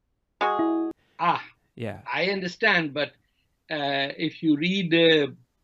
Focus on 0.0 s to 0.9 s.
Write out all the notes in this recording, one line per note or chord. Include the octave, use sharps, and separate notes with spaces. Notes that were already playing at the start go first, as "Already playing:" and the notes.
G#3 F#4 G#4
E4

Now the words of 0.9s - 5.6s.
Ah, Yeah. I understand, but uh, if you read uh,